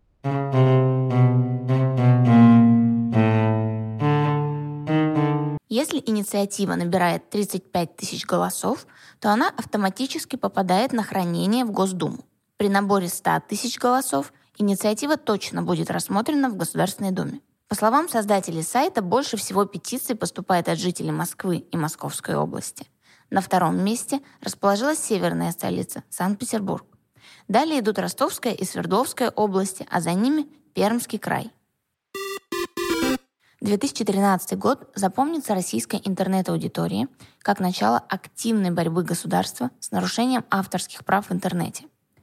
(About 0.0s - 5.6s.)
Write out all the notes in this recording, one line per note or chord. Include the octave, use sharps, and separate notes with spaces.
C#3
C3
B2
C3
B2
A#2
A2
D3
D#3
D3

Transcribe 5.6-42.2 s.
Если инициатива набирает 35 тысяч голосов, то она автоматически попадает на хранение в Госдуму. При наборе 100 тысяч голосов инициатива точно будет рассмотрена в Государственной Думе. По словам создателей сайта, больше всего петиций поступает от жителей Москвы и Московской области. На втором месте расположилась северная столица– Санкт-Петербург. Далее идут Ростовская и Свердловская области, а за ними– Пермский край. 2013 год запомнится российской интернет-аудитории как начало активной борьбы государства с нарушением авторских прав в интернете–